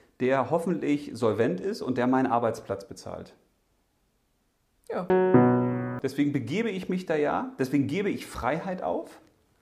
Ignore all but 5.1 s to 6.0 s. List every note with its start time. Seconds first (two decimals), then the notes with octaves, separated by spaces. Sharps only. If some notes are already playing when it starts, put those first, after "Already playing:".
Already playing: F#3
5.34 B2